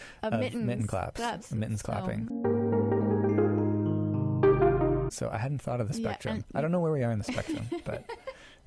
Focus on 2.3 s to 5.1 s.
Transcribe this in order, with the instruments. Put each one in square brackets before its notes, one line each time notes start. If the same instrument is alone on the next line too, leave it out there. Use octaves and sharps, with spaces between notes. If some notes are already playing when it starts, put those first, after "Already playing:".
Already playing: [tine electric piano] A#3 C#4
[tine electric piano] G#2 [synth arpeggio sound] G4 A#4
[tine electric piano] G#2 [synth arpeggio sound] G4 A#4
[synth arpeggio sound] G4 A#4
[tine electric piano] G#2
[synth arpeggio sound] G#4
G4
[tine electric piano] D#4
[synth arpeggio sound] F4 G#4
[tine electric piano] D#4
D#3
C3
[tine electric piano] G1 [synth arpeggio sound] D#4 G4
[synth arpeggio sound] F4
[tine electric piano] G1
[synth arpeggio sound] D#4